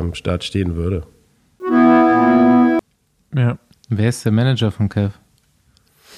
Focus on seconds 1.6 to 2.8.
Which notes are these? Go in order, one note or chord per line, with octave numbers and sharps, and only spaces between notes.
F#4
B3 E4
A#2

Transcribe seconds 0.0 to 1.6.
am Start stehen würde.